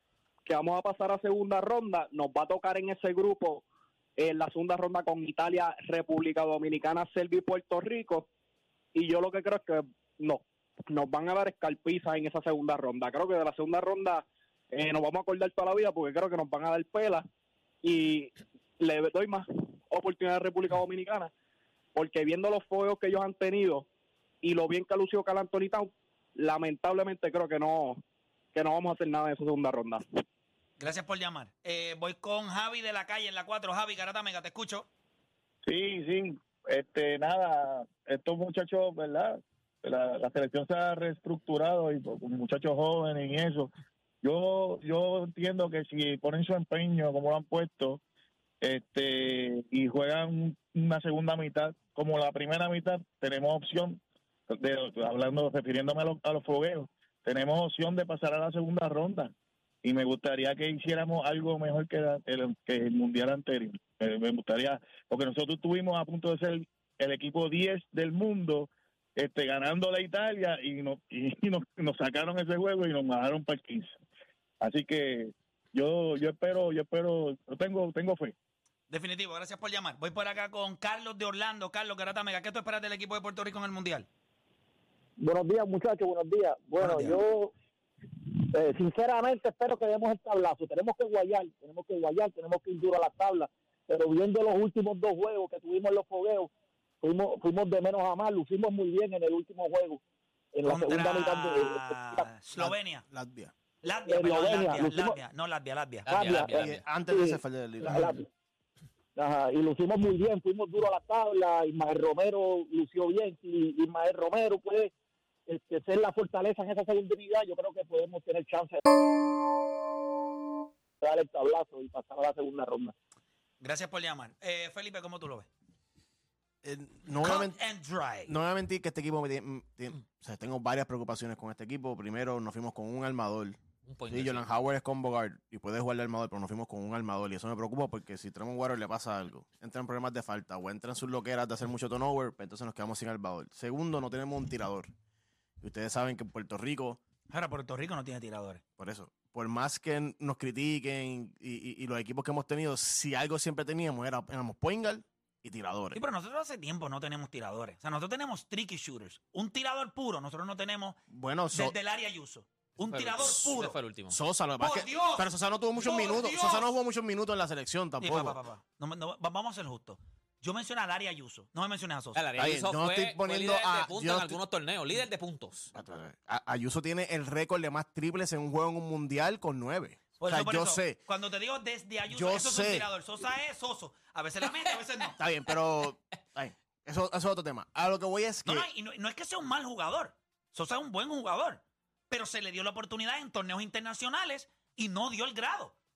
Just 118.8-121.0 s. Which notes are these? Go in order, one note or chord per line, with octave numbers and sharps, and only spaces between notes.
D4 C#5 D#5 A5 C6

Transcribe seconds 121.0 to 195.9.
dar el tablazo y pasar a la segunda ronda. Gracias por llamar. Eh, Felipe, ¿cómo tú lo ves? no voy a Cut men- and dry. No voy a mentir que este equipo me tiene- tiene- o sea, tengo varias preocupaciones con este equipo. Primero, nos fuimos con un armador. point Sí, Jolan Howard es combo guard y puede jugar de armador, pero nos fuimos con un armador y eso me preocupa porque si Tremont Waters le pasa algo, entra en problemas de falta o entra en sus loqueras de hacer mucho turnover, pues entonces nos quedamos sin armador. Segundo, no tenemos un tirador. Y ustedes saben que en Puerto Rico, Ahora, Puerto Rico no tiene tiradores. por eso, por más que nos critiquen y, y- y los equipos que hemos tenido, si algo siempre teníamos era éramos point guard y tiradores. Sí, pero nosotros hace tiempo no tenemos tiradores. O sea, nosotros tenemos tricky shooters. Un tirador puro, nosotros no tenemos Bueno, so- desde el área Yuso. Un Fue el- tirador ese puro. fue el último. Sosa, lo que pasa pero Sosa no tuvo muchos ¡Por minutos. Dios! Sosa no jugó muchos minutos en la selección tampoco. pa, pa, pa, pa. No me- no- va- vamos a ser justos. Yo mencioné a Daria Ayuso. No me mencioné a Sosa. Ayuso yo no fue, estoy fue poniendo líder a- de puntos yo no en estoy- algunos torneos, líder de puntos. A- Ayuso tiene el récord de más triples en un juego en un mundial con nueve. Por o sea, por yo eso, sé. Cuando te digo desde Ayuso, Yo eso es un sé. tirador. Sosa es soso. A veces la mete, a veces no. Está bien, pero. está bien. Eso, eso es otro tema. A lo que voy es que. No, no, y no, no es que sea un mal jugador. Sosa es un buen jugador. Pero se le dio la oportunidad en torneos internacionales y no dio el grado.